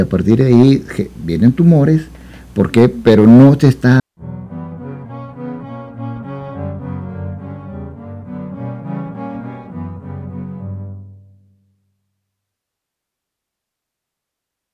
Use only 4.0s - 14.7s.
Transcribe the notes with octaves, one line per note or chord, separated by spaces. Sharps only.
E2 B2 F#3
F#2 E3 G3 B3
C#3 F#3 B3
B2 A#3 C#4
C#3 E3 B3
B2 A#3 C#4
A#2 A#3 C#4
C#3 F#3 C#4
F#2 D3 G3
F#2 C#3 F#3 B3
F#2 D3 A#3
G2 D3 F#3 C#4
E2 C#3 G3
G2 D3 A#3
F#2 D3 F#3 B3
B2 G3 A#3 C#4
C#3 E3 G3 C#4
A#2 G3 A#3 C#4
B2 G3 C#4
F#2 E3 B3
F#2 C#3 G3 B3
C#3 F#3 B3
G2